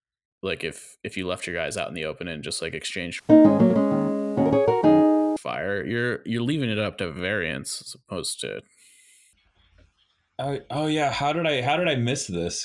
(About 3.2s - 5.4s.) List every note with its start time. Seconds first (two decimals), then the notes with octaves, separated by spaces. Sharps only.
3.29 A#3 D#4
3.44 G#2 D#3 G#3 C#4
3.59 F#3 A#3
3.70 A#3
3.75 G#3 C#4
3.90 D#2 D#3
4.37 D#2 D#3 C#4 F#4
4.45 A#4
4.52 G#4 C#5
4.68 F#4 A#4
4.83 F#2 D#3 D#4 G#4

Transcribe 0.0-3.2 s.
like if if you left your guys out in the open and just like exchanged